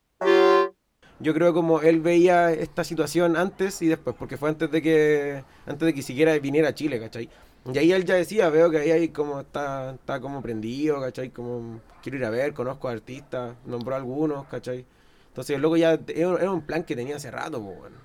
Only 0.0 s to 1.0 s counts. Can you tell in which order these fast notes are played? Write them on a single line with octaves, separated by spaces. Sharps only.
F#3 G4 F4